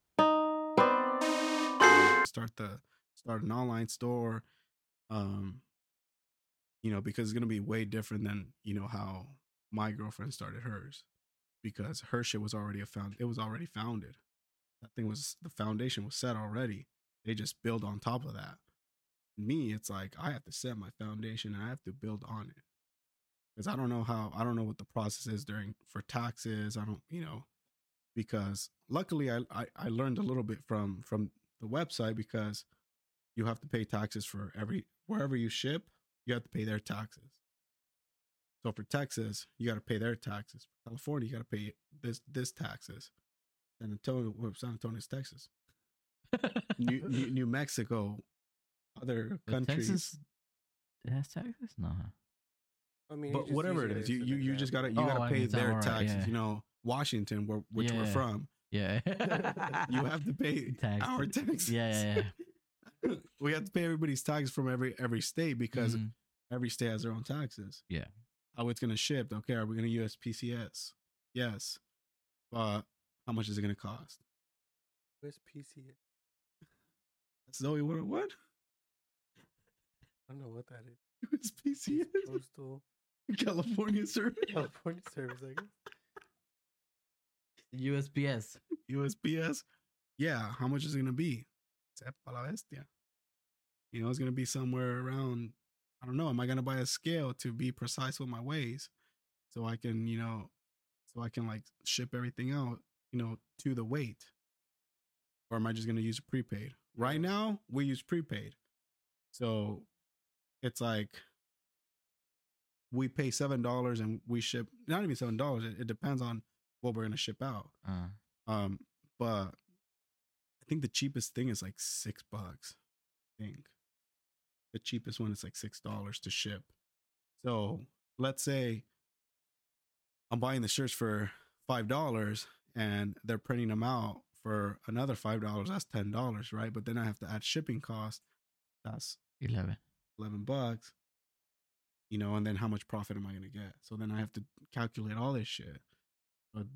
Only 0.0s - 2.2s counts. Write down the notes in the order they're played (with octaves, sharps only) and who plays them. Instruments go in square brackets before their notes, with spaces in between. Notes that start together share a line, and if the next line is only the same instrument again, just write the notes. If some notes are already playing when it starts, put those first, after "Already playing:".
[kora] D#4
[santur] B3 D5 [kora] C4 B4 C5
[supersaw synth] D#4
[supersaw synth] G2 F#4 [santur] F4 G#4 A4 [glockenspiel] C6 G6 C7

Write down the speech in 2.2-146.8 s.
start the start an online store. Um you know, because it's gonna be way different than you know how my girlfriend started hers, because her shit was already a found. It was already founded. That thing was the foundation was set already. They just build on top of that. Me, it's like I have to set my foundation and I have to build on it. Because I don't know how I don't know what the process is during for taxes. I don't, you know, because luckily I I, I learned a little bit from from the website because you have to pay taxes for every wherever you ship you have to pay their taxes. So for Texas, you got to pay their taxes. For California, you got to pay this this taxes. San Antonio, well, San Antonio's Texas. New, New, New Mexico, other But countries. Texas, it has Texas? No. huh? I mean, but whatever it is, you you, you just gotta you Oh, gotta I pay mean, their alright, taxes. yeah. You know, Washington, where which we're from, Yeah. you have to pay Tax. our taxes. Yeah, yeah, we have to pay everybody's taxes from every every state because Mhm. every state has their own taxes. Yeah. How it's gonna ship? Okay, are we gonna use PCS? Yes, but how much is it gonna cost? Where's PC? Zoe, what? What? I don't know what that is. It's PCS Postal California Service California Service, I guess. USPS. USPS. Yeah, how much is it gonna be? Sepa la bestia. You know, it's gonna be somewhere around. I don't know. Am I gonna buy a scale to be precise with my ways, so I can, you know, so I can like ship everything out, you know, to the weight, or am I just gonna use prepaid? Right now, we use prepaid, so it's like we pay seven dollars and we ship not even seven dollars. It, it depends on what we're gonna ship out. Uh, Um, but think the cheapest thing is like six bucks. I think the cheapest one is like six dollars to ship. So let's say I'm buying the shirts for five dollars and they're printing them out for another five dollars. That's ten dollars, right? But then I have to add shipping cost. That's 11. eleven bucks. You know, and then how much profit am I gonna get? So then I have to calculate all this shit. But